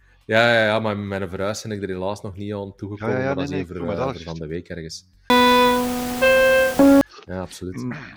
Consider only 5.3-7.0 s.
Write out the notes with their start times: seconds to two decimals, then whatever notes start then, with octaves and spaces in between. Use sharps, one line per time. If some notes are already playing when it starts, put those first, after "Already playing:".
Already playing: B3 B4
6.22 C5
6.79 C#4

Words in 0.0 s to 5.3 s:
Ja, ja, ja, maar met mijn verhuis ben ik er helaas nog niet aan toegekomen. Ja, ja, dat nee, is nee, dat over van de week ergens.